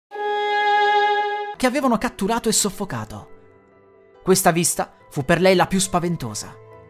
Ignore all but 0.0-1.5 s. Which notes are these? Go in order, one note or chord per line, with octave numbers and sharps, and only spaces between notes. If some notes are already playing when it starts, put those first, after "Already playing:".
G#4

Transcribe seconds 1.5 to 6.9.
che avevano catturato e soffocato. Questa vista fu per lei la più spaventosa.